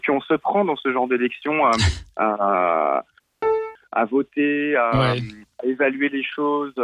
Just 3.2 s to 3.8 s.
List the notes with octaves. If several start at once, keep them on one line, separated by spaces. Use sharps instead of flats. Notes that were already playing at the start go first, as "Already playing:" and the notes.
A4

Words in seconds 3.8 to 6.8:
à, voter, à, à, évaluer les choses.